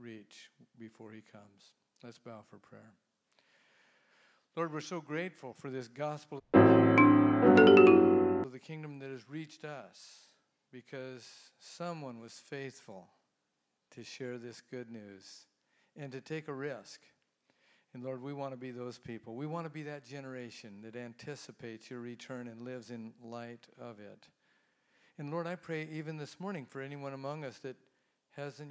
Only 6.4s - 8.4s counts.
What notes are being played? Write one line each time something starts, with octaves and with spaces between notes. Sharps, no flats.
A1 A2 F#3 C4
D4
G2 F#3 B3
A4
G4
F#4
E4